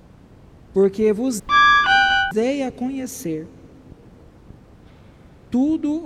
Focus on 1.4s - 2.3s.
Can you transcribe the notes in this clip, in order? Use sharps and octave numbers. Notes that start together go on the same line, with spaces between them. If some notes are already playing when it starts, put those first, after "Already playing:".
D6 G#6
G5 F#6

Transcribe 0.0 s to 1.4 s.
porque vos